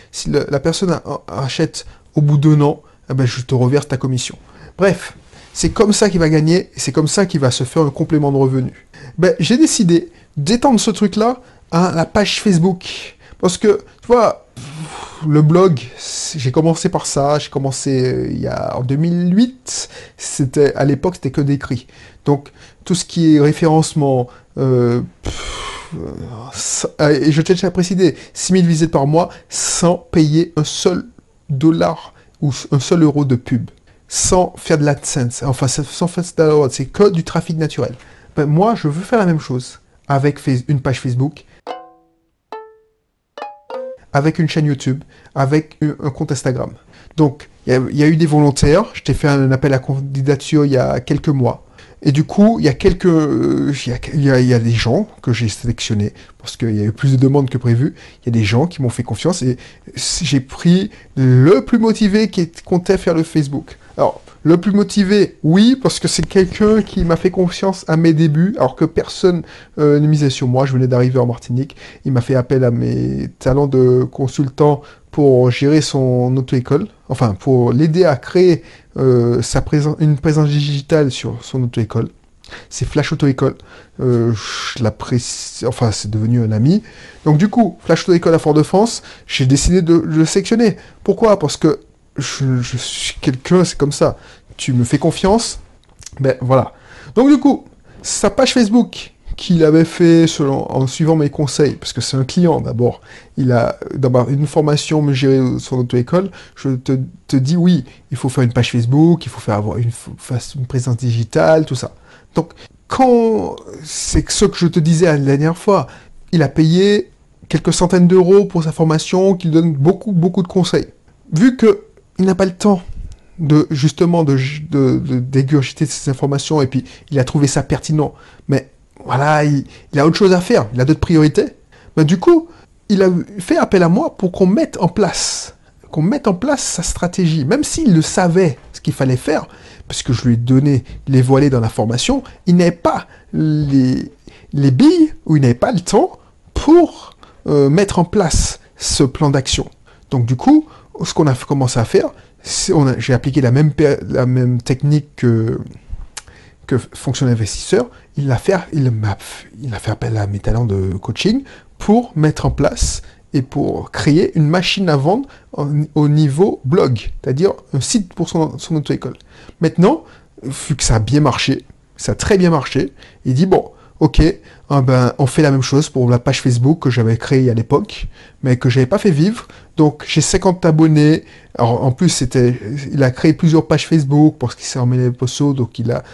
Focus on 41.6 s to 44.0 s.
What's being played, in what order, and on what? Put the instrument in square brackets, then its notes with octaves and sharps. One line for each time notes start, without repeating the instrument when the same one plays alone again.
[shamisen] E3 C5 F#5
A4
D5 G#5
[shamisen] B3 A#4 [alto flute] C5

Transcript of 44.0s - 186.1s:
avec une chaîne YouTube, avec un compte Instagram. Donc, il y, a eu des volontaires. Je t'ai fait un appel à candidature il y a quelques mois. Et du coup, il y a quelques, il y a, des gens que j'ai sélectionnés parce qu'il y a eu plus de demandes que prévu. Il y a des gens qui m'ont fait confiance et j'ai pris le plus motivé qui comptait faire le Facebook. Alors, le plus motivé, oui, parce que c'est quelqu'un qui m'a fait confiance à mes débuts, alors que personne euh, ne misait sur moi. Je venais d'arriver en Martinique. Il m'a fait appel à mes talents de consultant pour gérer son auto-école, enfin pour l'aider à créer euh, sa présence, une présence digitale sur son auto-école. C'est Flash Auto-École. Euh, je l'apprécie, enfin c'est devenu un ami. Donc du coup, Flash Auto-École à Fort-de-France, j'ai décidé de, le sélectionner. Pourquoi? Parce que je, suis quelqu'un, c'est comme ça. Tu me fais confiance, ben voilà. Donc du coup, sa page Facebook, qu'il avait fait selon, en suivant mes conseils, parce que c'est un client d'abord, il a d'abord une formation, me gérer son auto-école, je te, te, dis oui, il faut faire une page Facebook, il faut faire avoir une, une présence digitale, tout ça. Donc, quand c'est ce que je te disais la dernière fois, il a payé quelques centaines d'euros pour sa formation, qu'il donne beaucoup, beaucoup de conseils. Vu que il n'a pas le temps de justement de, de, dégurgiter ces informations et puis il a trouvé ça pertinent, mais voilà, il, a autre chose à faire, il a d'autres priorités. Mais du coup, il a fait appel à moi pour qu'on mette en place, qu'on mette en place sa stratégie, même s'il le savait ce qu'il fallait faire, parce que je lui ai donné les voilés dans la formation, il n'avait pas les, les billes ou il n'avait pas le temps pour euh, mettre en place ce plan d'action. Donc du coup, ce qu'on a commencé à faire, j'ai appliqué la même, technique que, que fonction investisseur, il a fait, il il a fait appel à mes talents de coaching pour mettre en place et pour créer une machine à vendre au niveau blog, c'est-à-dire un site pour son, son auto-école. Maintenant, vu que ça a bien marché, ça a très bien marché, il dit bon, ok, ah ben, on fait la même chose pour la page Facebook que j'avais créée à l'époque, mais que j'avais pas fait vivre. Donc j'ai 50 abonnés. En plus il a créé plusieurs pages Facebook parce qu'il s'est emmêlé les posts, donc il a